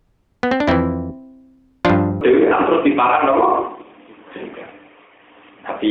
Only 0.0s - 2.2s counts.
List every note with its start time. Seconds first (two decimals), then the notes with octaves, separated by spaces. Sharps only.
0.43 B3
0.51 C4
0.60 D4
0.67 F2 E3 C4 E4
1.85 G2 F3 D4 F4